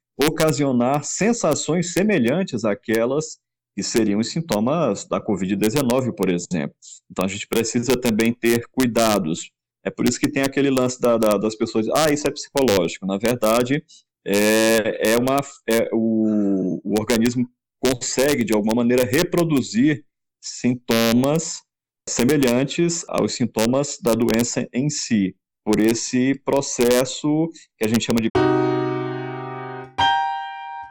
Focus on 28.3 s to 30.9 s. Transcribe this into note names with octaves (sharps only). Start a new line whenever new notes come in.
C3 D#4 F#4
G5 A#5 G6 G7